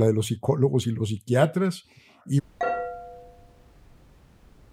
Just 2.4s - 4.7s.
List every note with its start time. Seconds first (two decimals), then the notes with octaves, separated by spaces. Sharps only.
2.61 B4 F5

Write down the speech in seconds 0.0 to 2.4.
la de los psicólogos y los psiquiatras. Y